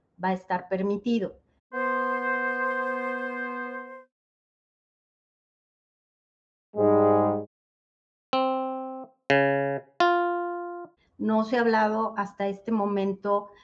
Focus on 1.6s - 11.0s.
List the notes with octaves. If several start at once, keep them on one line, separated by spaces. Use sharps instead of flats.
B3 C5
G#2 G3 G#3
C4
C#3
F4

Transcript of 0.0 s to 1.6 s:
va a estar permitido.